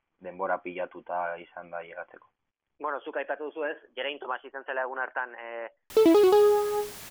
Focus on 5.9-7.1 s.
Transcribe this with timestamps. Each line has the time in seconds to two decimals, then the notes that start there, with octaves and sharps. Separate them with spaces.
5.97 A4
6.06 E4
6.15 G#4
6.23 F#4
6.32 G#4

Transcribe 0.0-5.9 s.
denbora pilatuta izan da llegatzeko. Bueno, zuka aipatu duzu ez, Jerein Tomas izan zela egun hartan, e,